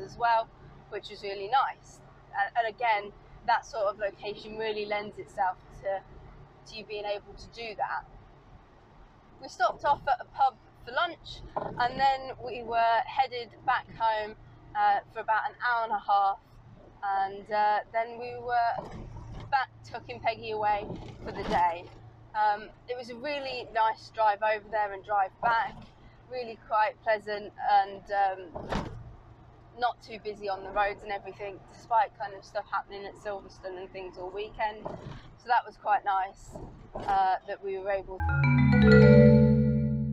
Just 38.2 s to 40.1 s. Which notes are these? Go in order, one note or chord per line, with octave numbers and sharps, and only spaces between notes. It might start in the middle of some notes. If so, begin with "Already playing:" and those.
Already playing: E2
C#3
B3
G#3
D2 B4
A4
C#3 B4
A3 D5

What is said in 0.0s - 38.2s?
as well, which was really nice. And, and again, that sort of location really lends itself to to you being able to do that. We stopped off at a pub for lunch, and then we were headed back home uh, for about an hour and a half, and uh, then we were back tucking Peggy away for the day. Um, it was a really nice drive over there and drive back, really quite pleasant and um, not too busy on the roads and everything, despite kind of stuff happening at Silverstone and things all weekend. So that was quite nice uh, that we were able